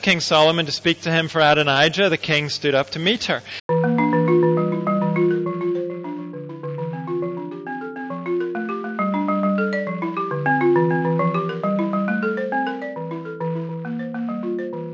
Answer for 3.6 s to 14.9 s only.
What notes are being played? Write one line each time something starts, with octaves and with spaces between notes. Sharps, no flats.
E3
A#3
D4
E3
F4
E3
G3
E4
G3
E3
F4
A#4
F3
F4
C5
F3
D4
F3
D3
E4
D3
E3
C4
F4
F3
D4
G4
C4
A4
C4
F3
F4
A#4
A3
G4
A3
G3
D4
G3
G3
A4
D5
F3
E4
G4
D3
C4
F4
E3
C4
E3
F3
G4
A#4
G3
E4
G3
A3
A4
C5
C4
A#4
D5
E3
E4
A4
E3
E4
E3
A#3
C5
A#3
G3
F4
C5
E3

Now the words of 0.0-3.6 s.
King Solomon to speak to him for Adonijah, the king stood up to meet her,